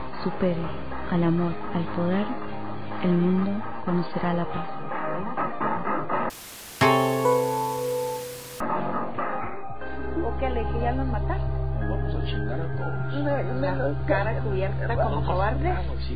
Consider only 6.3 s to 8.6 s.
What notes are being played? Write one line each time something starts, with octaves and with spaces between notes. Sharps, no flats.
C3 C4 G#4 A4 C#5
B4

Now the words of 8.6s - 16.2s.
¿O qué le que ya mataron? Vamos a chingar a todos. Me, me los cara cubierta como cobarde.